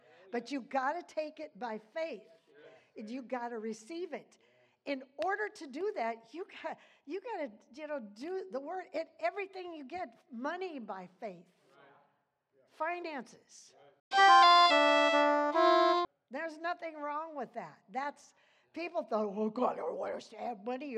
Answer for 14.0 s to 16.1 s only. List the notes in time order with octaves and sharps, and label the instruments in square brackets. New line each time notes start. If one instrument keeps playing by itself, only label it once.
[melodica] G4 [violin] G5
[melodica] F4
[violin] F5
[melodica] D4 [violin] E5
[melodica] D4
[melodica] E4 [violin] F4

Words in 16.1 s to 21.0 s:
There's nothing wrong with that. That's people thought, oh God, I want to have money.